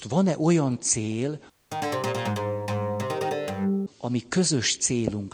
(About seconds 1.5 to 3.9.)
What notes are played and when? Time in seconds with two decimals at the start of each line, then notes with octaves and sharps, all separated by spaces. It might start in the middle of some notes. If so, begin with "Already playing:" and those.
1.72 D#3
1.82 D3
1.92 C3
2.04 A#2
2.15 A#2
2.25 G#2
2.36 G#2
2.68 G#2
3.00 C3
3.10 D#3
3.21 D#3
3.31 D3
3.48 G2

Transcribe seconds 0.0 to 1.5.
van-e olyan cél,